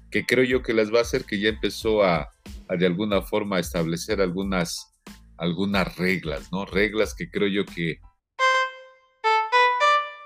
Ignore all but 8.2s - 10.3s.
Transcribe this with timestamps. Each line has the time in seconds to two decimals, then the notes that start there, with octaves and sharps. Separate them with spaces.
8.40 C5
9.24 A4
9.53 B4
9.81 D5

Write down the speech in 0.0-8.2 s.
creo yo que las va a hacer, que ya empezó a, de alguna forma a establecer algunas, algunas reglas, ¿no? Reglas que creo yo que